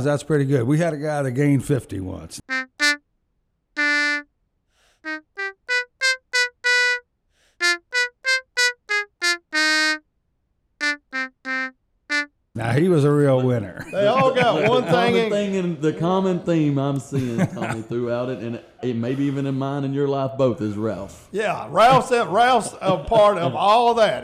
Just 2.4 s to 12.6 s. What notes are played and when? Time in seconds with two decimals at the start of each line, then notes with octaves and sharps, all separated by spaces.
2.50 C4
2.81 D4
3.78 D4
5.06 D#4
5.38 G4
5.69 B4
6.02 C5
6.34 B4
6.65 B4
7.62 F4
7.94 B4
8.26 C5
8.57 B4
8.90 G#4
9.22 F4
9.54 D#4
10.81 D4
11.13 C4
11.46 C4
12.11 D4